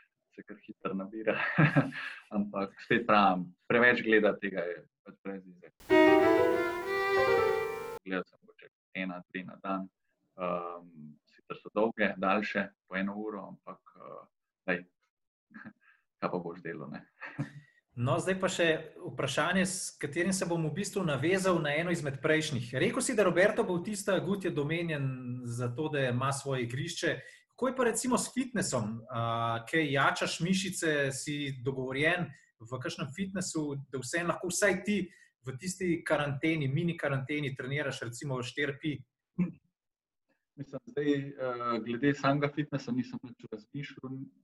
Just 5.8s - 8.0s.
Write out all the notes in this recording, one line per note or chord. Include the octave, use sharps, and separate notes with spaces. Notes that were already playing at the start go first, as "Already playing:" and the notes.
D#4 F#4
G4
E4 A4
B4
F4
G4
C5
A#4
A4